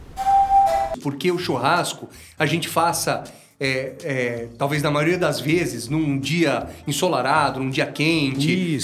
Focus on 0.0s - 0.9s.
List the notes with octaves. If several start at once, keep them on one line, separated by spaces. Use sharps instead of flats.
G5
E5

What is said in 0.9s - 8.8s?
porque o churrasco a gente faça é, é, talvez na maioria das vezes, num dia ensolarado, num dia quente,